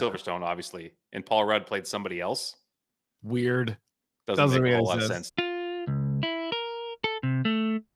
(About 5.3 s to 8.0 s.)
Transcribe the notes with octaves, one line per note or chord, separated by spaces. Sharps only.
F4
C#2
E4
A#4
A4
C3
A3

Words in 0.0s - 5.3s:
Silverstone, obviously. And Paul Rudd played somebody else. Weird. Doesn't, Doesn't make a lot of sense.